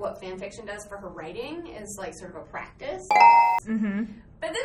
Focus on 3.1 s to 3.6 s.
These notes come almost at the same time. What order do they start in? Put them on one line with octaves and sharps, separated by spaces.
G#5 F#5 A#5